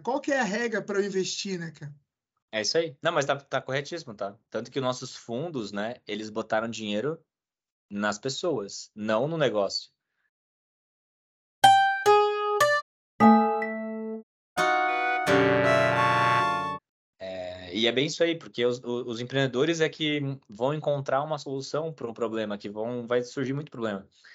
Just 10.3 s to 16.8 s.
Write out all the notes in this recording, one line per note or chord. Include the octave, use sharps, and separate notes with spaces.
G5
G#4
D5
A3 E5 G#5 D#6 B6
B6
D#4 F4 F#4 F#5
B4
F#2 B2 D3 G4 F5
F4 E5
A5 C#6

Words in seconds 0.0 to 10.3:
Qual que é a regra para eu investir, né, cara? É isso aí. Não, mas tá, tá corretíssimo, tá? Tanto que nossos fundos, né, eles botaram dinheiro nas pessoas, não no negócio.